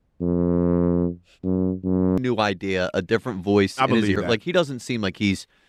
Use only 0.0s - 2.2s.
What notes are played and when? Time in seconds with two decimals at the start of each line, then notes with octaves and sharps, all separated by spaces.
0.21 F2
1.44 F#2
1.84 F#2